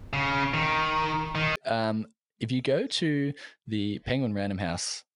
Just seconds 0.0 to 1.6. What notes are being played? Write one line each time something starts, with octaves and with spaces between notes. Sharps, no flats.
C#3
D#3
D#3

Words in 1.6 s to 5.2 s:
um, if you go to the Penguin Random House